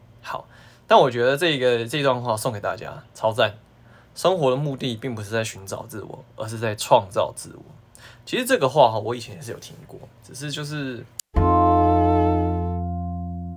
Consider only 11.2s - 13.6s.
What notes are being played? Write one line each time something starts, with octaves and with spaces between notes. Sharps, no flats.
F2 D#4 F4 A4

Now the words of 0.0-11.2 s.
好，但我觉得这个这段话送给大家，超赞。生活的目的并不是在寻找自我，而是在创造自我。其实这个话哈，我以前也是有听过，只是就是